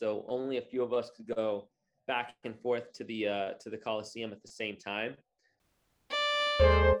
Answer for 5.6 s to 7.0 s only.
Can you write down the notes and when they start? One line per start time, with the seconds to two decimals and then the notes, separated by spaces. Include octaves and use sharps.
6.11 D5
6.60 D#2 G#3 A4 C5